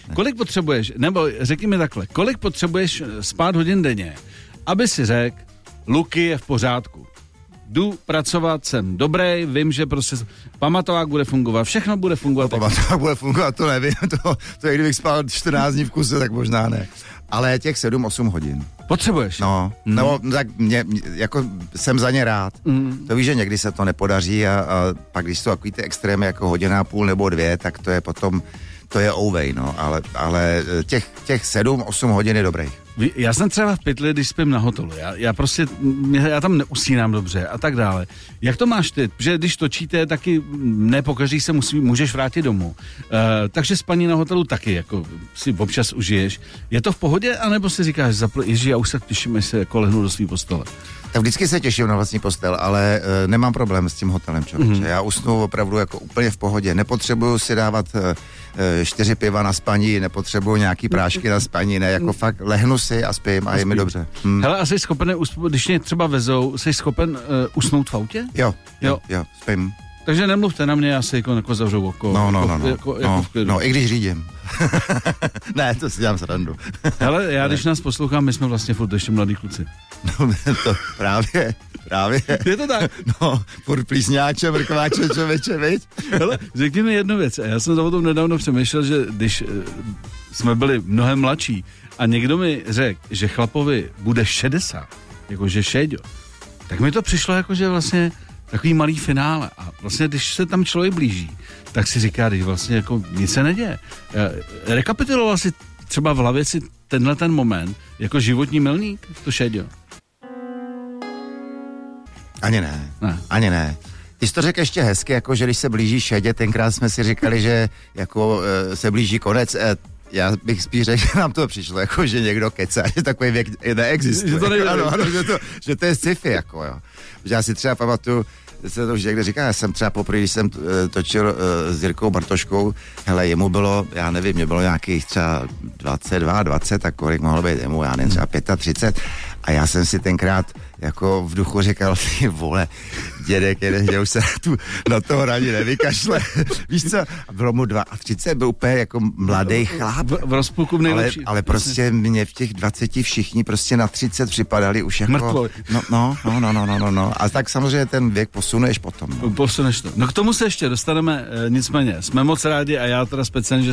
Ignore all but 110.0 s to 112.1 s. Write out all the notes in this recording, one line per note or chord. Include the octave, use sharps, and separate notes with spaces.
B3 C4
C#4 G#4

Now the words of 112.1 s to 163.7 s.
Ani ne, Ne. ani ne. Ty jsi to řekl ještě hezky, jako že když se blíží šedě, tenkrát jsme si říkali, že jako e, se blíží konec. E, já bych spíš řekl, že nám to přišlo, jako že někdo kecá, že takový věk neexistuje. Že to nejde. ano, ano, že, to, že to je sci-fi, jako jo. Že já si třeba pamatuju, se to už někde říká, já jsem třeba poprvé, když jsem eh, točil uh, s Jirkou Bartoškou, hele, jemu bylo, já nevím, mě bylo nějakých třeba 22, 20, tak kolik mohlo být jemu, já nevím, třeba 35. A já jsem si tenkrát jako v duchu říkal, ty vole, dědek, jeden, že už se na, tu, na toho hraní nevykašle. Víš co? Bylo mu 32, byl úplně jako mladý chlap. V, v rozpuku Ale, ale prostě mě v těch 20 všichni prostě na 30 připadali už jako... Mrtvoli. No, no, no, no, no, no, no, no. A tak samozřejmě ten věk posuneš potom. No. Posuneš to. No k tomu se ještě dostaneme, e, nicméně jsme moc rádi a já teda speciálně,